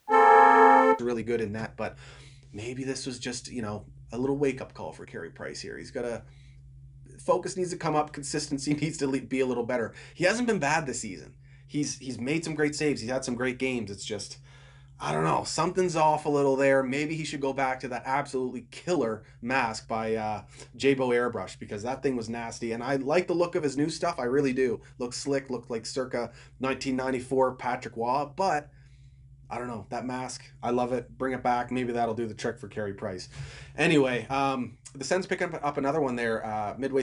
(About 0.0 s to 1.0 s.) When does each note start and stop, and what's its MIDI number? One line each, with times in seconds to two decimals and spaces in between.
0.11 0.81 58
0.11 0.92 60
0.11 0.81 68
0.11 0.92 69
0.11 0.81 80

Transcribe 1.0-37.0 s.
really good in that. But maybe this was just you know a little wake up call for Carey Price here. He's got to focus needs to come up. Consistency needs to be a little better. He hasn't been bad this season. He's he's made some great saves. He's had some great games. It's just I don't know, something's off a little there. Maybe he should go back to that absolutely killer mask by uh, Jabo Airbrush because that thing was nasty. And I like the look of his new stuff. I really do. Looks slick, looked like circa 1994 Patrick Roy, but I don't know that mask. I love it. Bring it back. Maybe that'll do the trick for Carey Price. Anyway, um, the Sens pick up, up another one there uh, midway